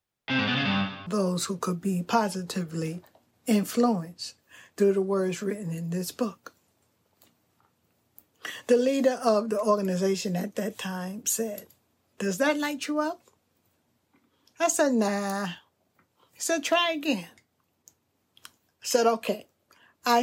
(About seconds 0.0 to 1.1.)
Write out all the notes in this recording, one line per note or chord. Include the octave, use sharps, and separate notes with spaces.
C3
G#2
B2
C#3
G2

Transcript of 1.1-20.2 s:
those who could be positively influenced through the words written in this book. The leader of the organization at that time said, Does that light you up? I said, Nah. He said, Try again. I said, Okay. I